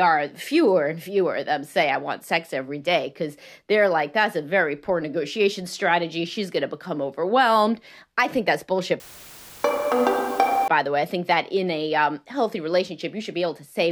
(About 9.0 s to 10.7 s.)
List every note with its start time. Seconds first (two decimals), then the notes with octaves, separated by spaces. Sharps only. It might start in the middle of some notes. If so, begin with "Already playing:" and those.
9.64 D5
9.92 B3
10.07 G4
10.40 G5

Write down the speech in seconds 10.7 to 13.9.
by the way. I think that in a um, healthy relationship, you should be able to say